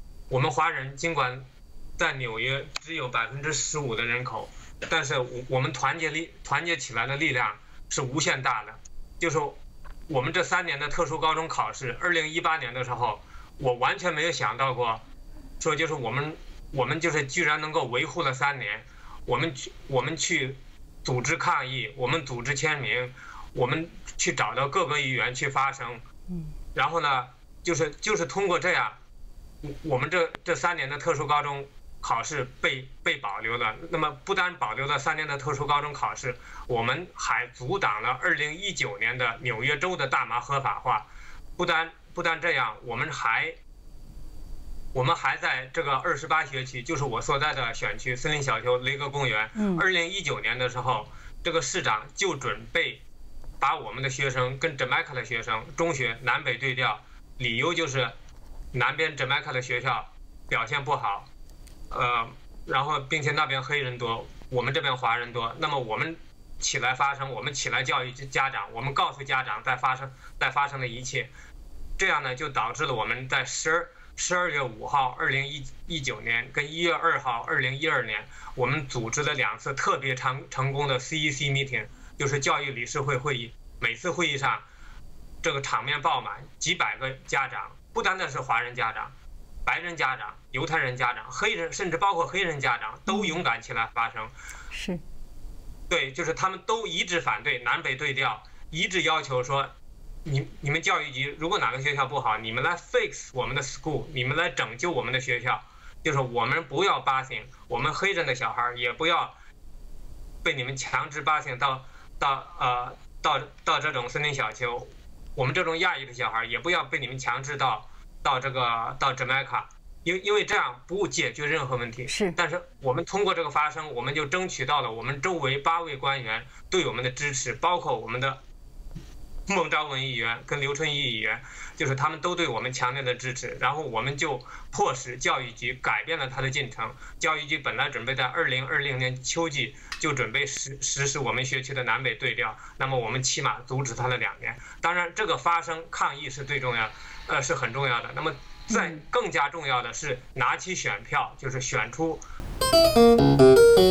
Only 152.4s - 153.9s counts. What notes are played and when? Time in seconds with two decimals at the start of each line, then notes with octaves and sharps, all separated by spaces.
152.61 C5
152.73 E4
152.85 D#5
152.96 A#3
153.19 C#2
153.39 C3
153.56 A#4
153.77 F#3